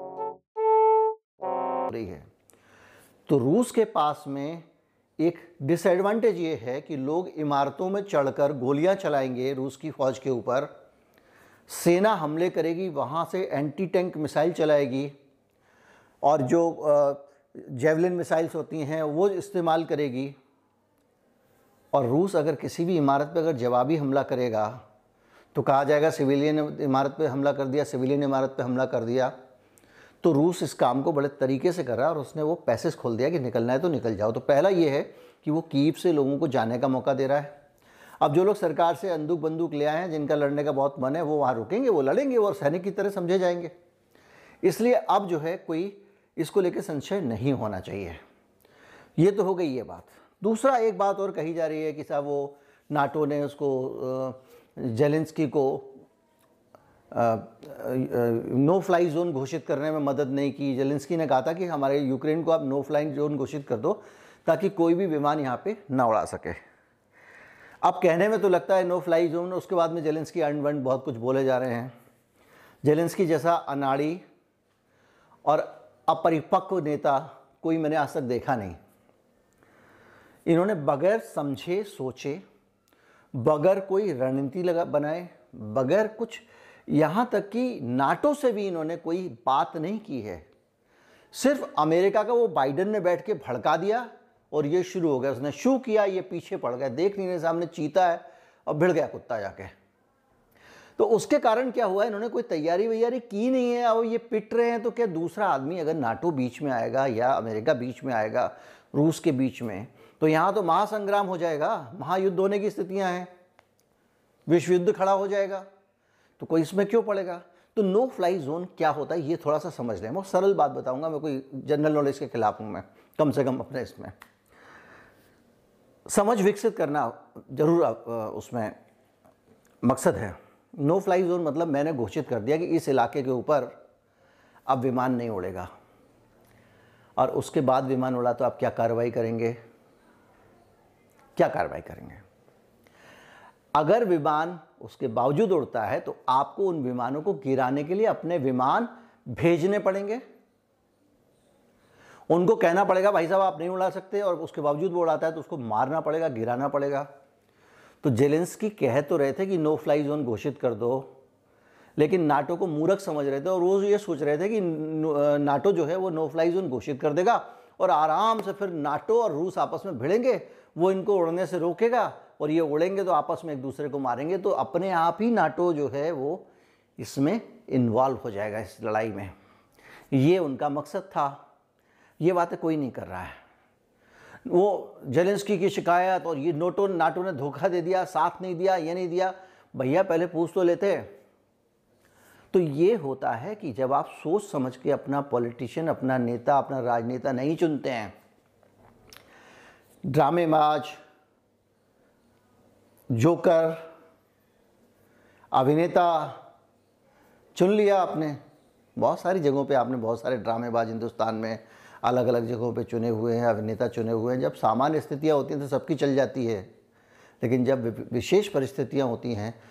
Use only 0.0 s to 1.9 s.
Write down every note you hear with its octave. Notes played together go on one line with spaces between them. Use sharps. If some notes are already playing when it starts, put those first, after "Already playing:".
Already playing: D#2 C#3 F#3
A4
A4
C#2 C3 F#3 C4